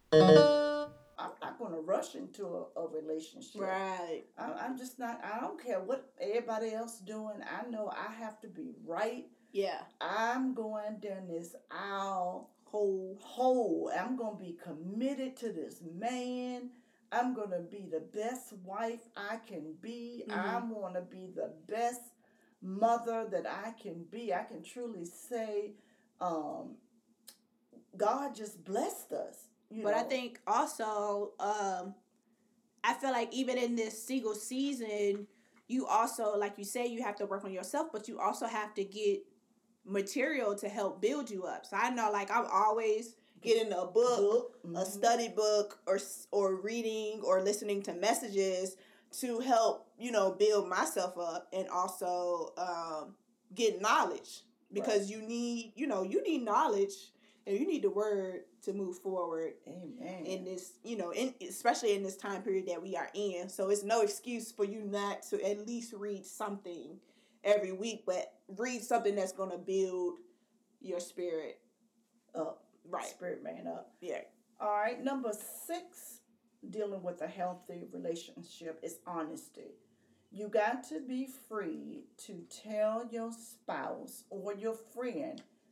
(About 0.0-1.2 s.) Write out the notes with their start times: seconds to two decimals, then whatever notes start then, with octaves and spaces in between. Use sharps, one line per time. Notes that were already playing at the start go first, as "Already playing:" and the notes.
0.13 D#3
0.20 F#3
0.28 D#3
0.36 D4